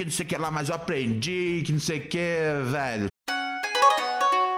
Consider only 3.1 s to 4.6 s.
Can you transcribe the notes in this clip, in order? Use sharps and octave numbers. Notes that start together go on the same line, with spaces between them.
C#4 F#5
G#4 G#5
B4
C#5
D#5
B3 F#5
C#5
F#4